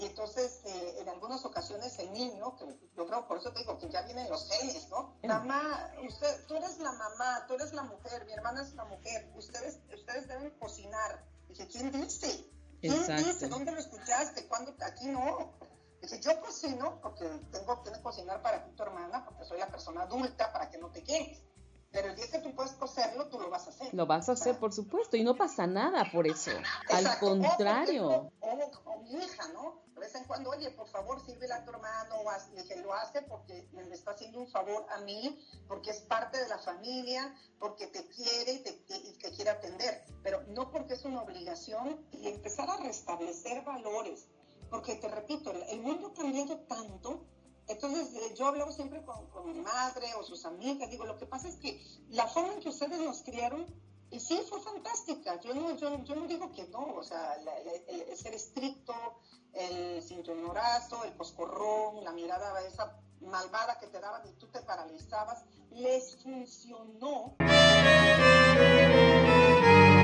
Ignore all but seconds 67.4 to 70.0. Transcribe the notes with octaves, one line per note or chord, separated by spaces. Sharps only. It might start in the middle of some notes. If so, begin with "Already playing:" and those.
Already playing: E2 C#3 E3
D5 E5
C#5 D#5
E2 C3 E3 C5 D5
B4 C#5
A#4 C5
A4 B4
G2 D3 F#3 G#4 A#4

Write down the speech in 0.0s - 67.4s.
entonces, eh, en algunas ocasiones, el niño, que yo creo, por eso te digo que ya vienen los genes, ¿no? Mamá, usted, tú eres la mamá, tú eres la mujer, mi hermana es la mujer, ustedes, ustedes deben cocinar. Dije, ¿quién dice? Exacto. ¿Dónde lo escuchaste? ¿Cuándo? Aquí no. Dice, yo cocino porque tengo que cocinar para tu hermana, porque soy la persona adulta, para que no te quedes. Pero el día que tú puedes coserlo, tú lo vas a hacer. Lo vas a hacer, por supuesto, y no pasa nada por eso. Al contrario. O, mi hija, ¿no? De vez en cuando, oye, por favor, sirve a tu hermano, o que lo hace porque me está haciendo un favor a mí, porque es parte de la familia, porque te quiere y te, y te quiere atender. Pero no porque es una obligación y empezar a restablecer valores. Porque te repito, el mundo ha cambiado tanto Entonces, eh, yo hablo siempre con, mi madre o sus amigas, digo, lo que pasa es que la forma en que ustedes nos criaron, y sí, fue fantástica, yo no, yo, yo no digo que no, o sea, el, ser estricto, el cinturonazo, el coscorrón, la mirada esa malvada que te daban y tú te paralizabas, les funcionó